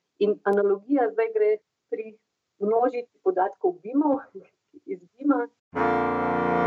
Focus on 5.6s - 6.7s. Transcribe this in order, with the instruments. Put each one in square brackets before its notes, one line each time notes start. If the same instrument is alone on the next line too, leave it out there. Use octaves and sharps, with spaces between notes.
[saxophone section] F2 D3 F3 A#3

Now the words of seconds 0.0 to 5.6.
In analogija zdaj gre pri množici podatkov BIM-ov, iz BIM-a,